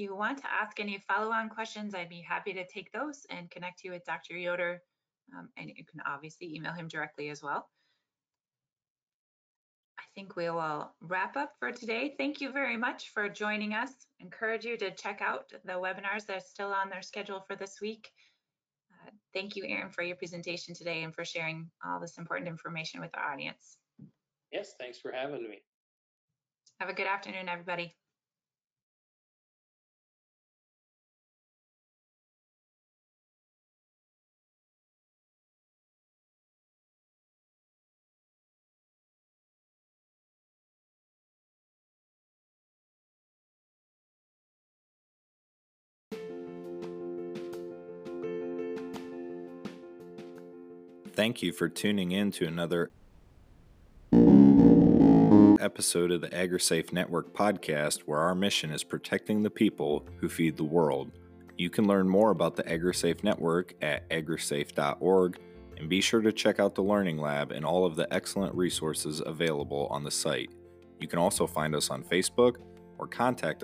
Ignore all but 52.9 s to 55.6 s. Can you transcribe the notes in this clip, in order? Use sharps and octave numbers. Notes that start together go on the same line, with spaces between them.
A#1
C#2
A#1
D#1
A1
G#2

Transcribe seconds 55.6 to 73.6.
episode of the AgriSafe Network podcast, where our mission is protecting the people who feed the world. You can learn more about the AgriSafe Network at agrisafe.org and be sure to check out the Learning Lab and all of the excellent resources available on the site. You can also find us on Facebook or contact